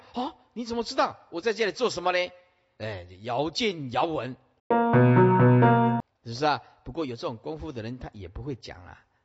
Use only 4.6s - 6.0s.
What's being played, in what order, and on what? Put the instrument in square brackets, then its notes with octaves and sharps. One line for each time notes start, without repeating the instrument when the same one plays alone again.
[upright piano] A#3
B2
F#3
B2
A#3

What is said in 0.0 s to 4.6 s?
啊，你怎么知道我在这里做什么呢？哎，遥见遥闻。